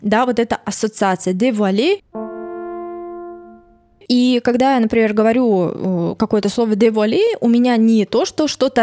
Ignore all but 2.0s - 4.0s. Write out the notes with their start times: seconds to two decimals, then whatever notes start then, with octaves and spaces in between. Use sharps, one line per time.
2.15 A3 F4